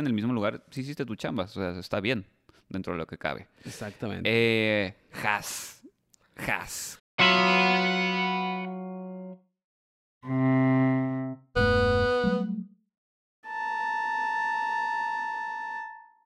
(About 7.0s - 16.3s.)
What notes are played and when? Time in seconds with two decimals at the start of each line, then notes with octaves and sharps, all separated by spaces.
7.19 F#3 F4 E5 F#5 B5
10.27 C3
11.56 E1 G2 A3 B3
12.24 F#3 G3 A3
13.47 A5 A#5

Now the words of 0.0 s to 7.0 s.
en el mismo lugar, sí hiciste tu chamba. O sea, está bien dentro de lo que cabe. Exactamente. Eh, Haas. Haas.